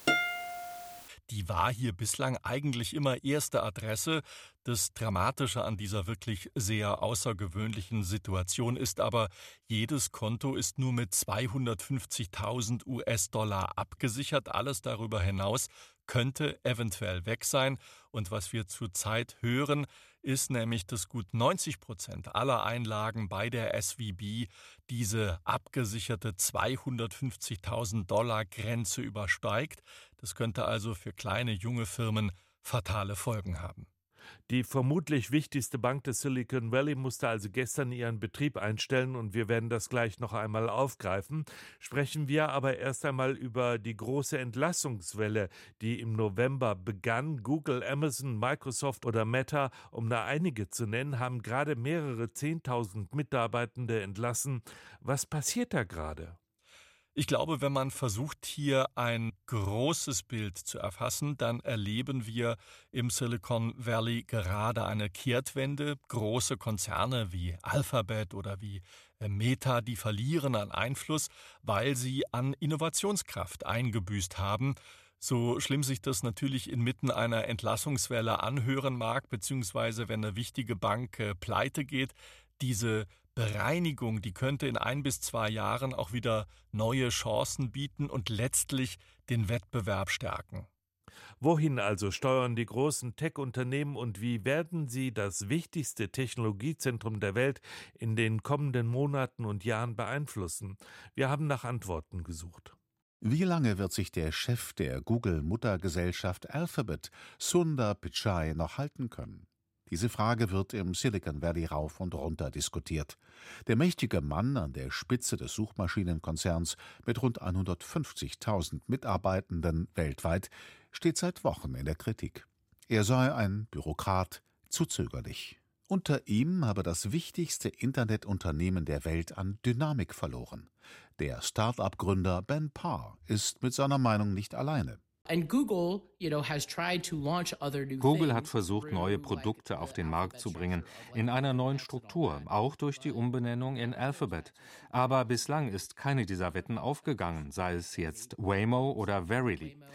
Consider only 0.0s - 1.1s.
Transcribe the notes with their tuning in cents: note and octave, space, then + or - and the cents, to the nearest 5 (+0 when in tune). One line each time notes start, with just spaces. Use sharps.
F5 +15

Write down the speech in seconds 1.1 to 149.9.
die war hier bislang eigentlich immer erste Adresse. Das Dramatische an dieser wirklich sehr außergewöhnlichen Situation ist aber, jedes Konto ist nur mit 250.000 US-Dollar abgesichert. Alles darüber hinaus könnte eventuell weg sein. Und was wir zurzeit hören, ist nämlich, dass gut 90 Prozent aller Einlagen bei der SVB diese abgesicherte 250.000 Dollar Grenze übersteigt. Das könnte also für kleine junge Firmen fatale Folgen haben. Die vermutlich wichtigste Bank des Silicon Valley musste also gestern ihren Betrieb einstellen und wir werden das gleich noch einmal aufgreifen. Sprechen wir aber erst einmal über die große Entlassungswelle, die im November begann. Google, Amazon, Microsoft oder Meta, um da einige zu nennen, haben gerade mehrere Zehntausend Mitarbeitende entlassen. Was passiert da gerade? Ich glaube, wenn man versucht, hier ein großes Bild zu erfassen, dann erleben wir im Silicon Valley gerade eine Kehrtwende. Große Konzerne wie Alphabet oder wie äh, Meta, die verlieren an Einfluss, weil sie an Innovationskraft eingebüßt haben. So schlimm sich das natürlich inmitten einer Entlassungswelle anhören mag, beziehungsweise wenn eine wichtige Bank äh, pleite geht, diese Bereinigung, die könnte in ein bis zwei Jahren auch wieder neue Chancen bieten und letztlich den Wettbewerb stärken. Wohin also steuern die großen Tech-Unternehmen und wie werden sie das wichtigste Technologiezentrum der Welt in den kommenden Monaten und Jahren beeinflussen? Wir haben nach Antworten gesucht. Wie lange wird sich der Chef der Google-Muttergesellschaft Alphabet, Sundar Pichai, noch halten können? Diese Frage wird im Silicon Valley rauf und runter diskutiert. Der mächtige Mann an der Spitze des Suchmaschinenkonzerns mit rund 150.000 Mitarbeitenden weltweit steht seit Wochen in der Kritik. Er sei ein Bürokrat, zu zögerlich. Unter ihm habe das wichtigste Internetunternehmen der Welt an Dynamik verloren. Der Start-up-Gründer Ben Parr ist mit seiner Meinung nicht alleine. Google hat versucht, neue Produkte auf den Markt zu bringen, in einer neuen Struktur, auch durch die Umbenennung in Alphabet. Aber bislang ist keine dieser Wetten aufgegangen, sei es jetzt Waymo oder Verily.